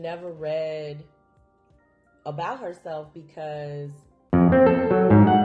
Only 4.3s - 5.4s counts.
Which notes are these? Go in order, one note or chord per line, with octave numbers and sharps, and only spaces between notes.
F2
C4
A4
F#3
G#2
F#5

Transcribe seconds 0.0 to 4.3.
never read about herself because